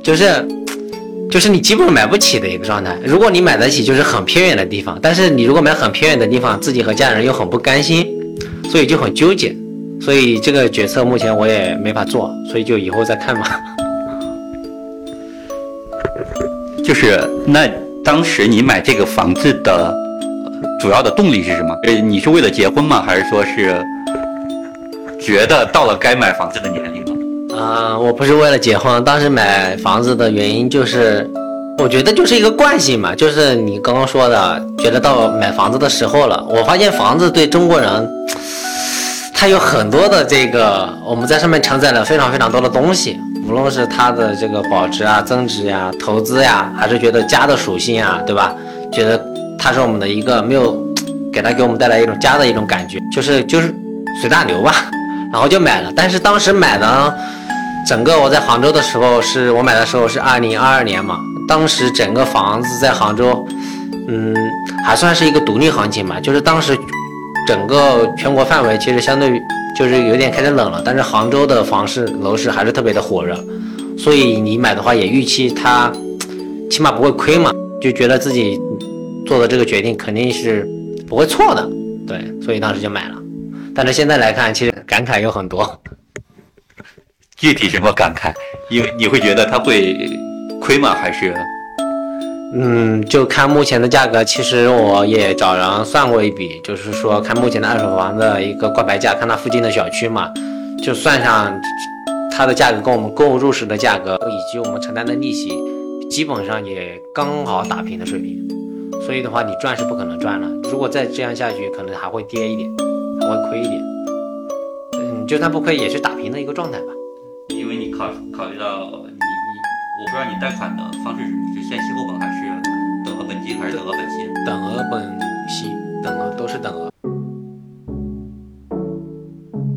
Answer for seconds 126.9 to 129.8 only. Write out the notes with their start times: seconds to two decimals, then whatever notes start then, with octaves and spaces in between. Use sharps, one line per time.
127.04 C#3 G#3 B3 F#4
127.87 C#2 B2 G#3 C#4 F#4
128.71 D#3 F#3 C#4 E4 A4
129.54 C#3 G#3